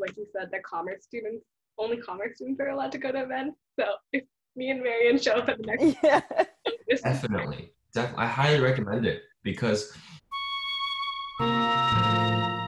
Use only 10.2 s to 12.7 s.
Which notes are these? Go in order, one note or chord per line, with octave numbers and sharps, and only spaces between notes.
C#6
C3 A#3 F4 A#5 E6
A2 F3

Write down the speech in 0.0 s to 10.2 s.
like you said, that commerce students only commerce students are allowed to go to events. So if me and Marion show up at the next, yeah. definitely, definitely, I highly recommend it because